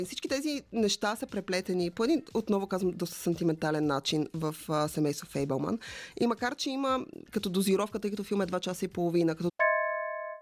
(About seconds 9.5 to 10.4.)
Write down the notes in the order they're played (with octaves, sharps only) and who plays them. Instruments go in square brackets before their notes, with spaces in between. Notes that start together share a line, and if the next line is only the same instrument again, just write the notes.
[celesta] D#5 E5 C6 G#6 A6 C#7